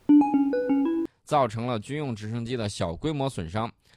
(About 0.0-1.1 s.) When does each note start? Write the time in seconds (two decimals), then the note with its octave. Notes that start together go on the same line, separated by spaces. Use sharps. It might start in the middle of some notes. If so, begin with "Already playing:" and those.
0.09 D4
0.21 G#5
0.34 C#4
0.53 B4
0.69 C#4
0.85 E4